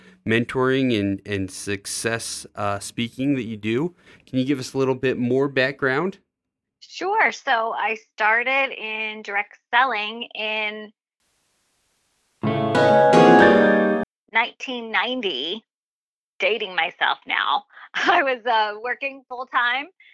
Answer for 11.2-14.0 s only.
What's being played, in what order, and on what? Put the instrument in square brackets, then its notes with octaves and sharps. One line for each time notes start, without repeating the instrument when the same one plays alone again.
[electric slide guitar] A2 A3 [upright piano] C#3
[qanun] C#4 [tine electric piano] B4 D#5
[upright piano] E3 F3 A#3 [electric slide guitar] C4 F#4 [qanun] C#4 G#4 C#5
[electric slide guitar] G3 D#4 [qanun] A#3 [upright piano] D5 G6 A6